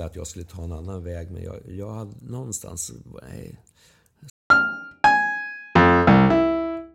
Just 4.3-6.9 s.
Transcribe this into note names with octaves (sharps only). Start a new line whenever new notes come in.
F6
G#5
F2
C2
E4